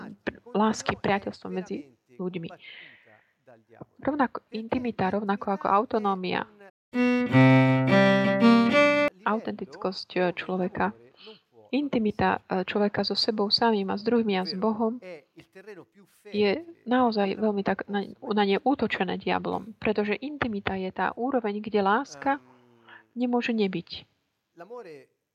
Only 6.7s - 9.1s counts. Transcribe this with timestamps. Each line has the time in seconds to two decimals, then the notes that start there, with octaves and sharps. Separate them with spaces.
6.94 B3
7.30 C3
7.88 G3
8.41 A#3
8.73 D4